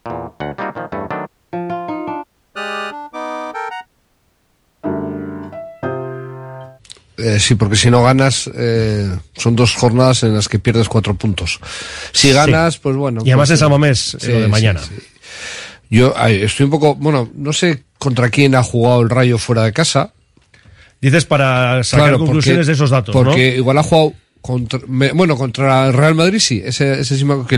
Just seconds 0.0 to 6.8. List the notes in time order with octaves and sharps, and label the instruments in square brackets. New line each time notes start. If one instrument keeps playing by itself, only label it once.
[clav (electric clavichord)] E2 A#2
D2 C#4 F#5
G3 A#3 C4 D#4 F4 F#4
A#2 D#3 F3
E2 G2 A3 C#4
D#3 F#3 A3 B3 D4 A4
[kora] F3
F4
D#4
D4
[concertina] G#3 G4 D5 D#6 F6 F#6
D4
B3 D#4 D6
A4 A#4 G5
F#5 A#5
[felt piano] F#2 D3 G3 A3
E5
C3 F4 G4 C5 D#6 G6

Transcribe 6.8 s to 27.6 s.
Eh, sí, porque si no ganas, eh, son dos jornadas en las que pierdes cuatro puntos. Si ganas, pues bueno. Y además pues, en Samamés, sí, lo de mañana. sí. Yo ay, estoy un poco, bueno, no sé contra quién ha jugado el Rayo fuera de casa. Dices para sacar Claro, conclusiones porque- de esos datos, Porque ¿no? igual ha jugado contra, me- bueno, contra el Real Madrid sí, ese, ese sí que